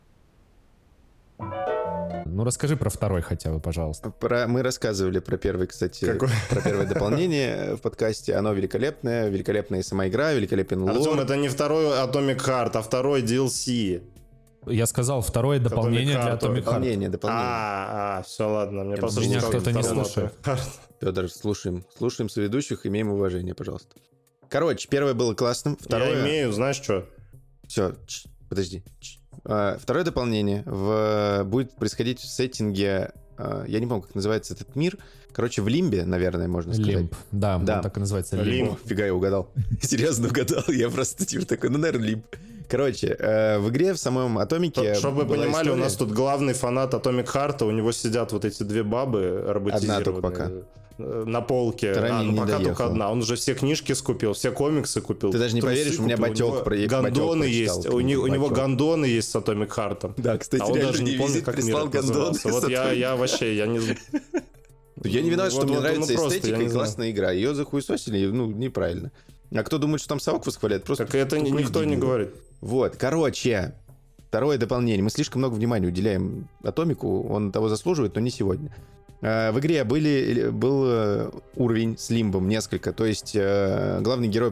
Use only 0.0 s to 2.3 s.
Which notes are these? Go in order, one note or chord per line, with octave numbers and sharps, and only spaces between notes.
B1 G2 E4
C#5 D5 F#5
F#4 A4 B4 D#5 E5
F2 D5
F4 F5